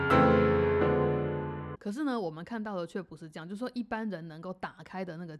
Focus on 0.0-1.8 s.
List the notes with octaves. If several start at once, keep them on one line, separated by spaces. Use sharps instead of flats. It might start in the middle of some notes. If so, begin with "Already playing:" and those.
Already playing: F2 C#3 F6
F2 C#3 E3 A3 C4 E6
D3 F3 G#3 B3 D4